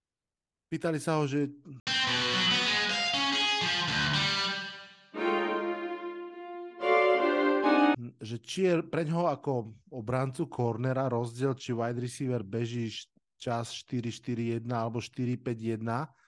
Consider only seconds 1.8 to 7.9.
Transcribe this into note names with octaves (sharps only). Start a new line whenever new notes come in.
C4
B2
F#3
B3
G#3
F5
C#4
G#4
F3
D2
G3
G#3 D#4 F4 A4 C#5 G5
F4
F4
F#4 A4 C#5 D5 F5 C6
D4 F4 G4 C5
C4 D4 D#4 F#5 G#5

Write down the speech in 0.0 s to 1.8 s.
pýtali sa ho, že,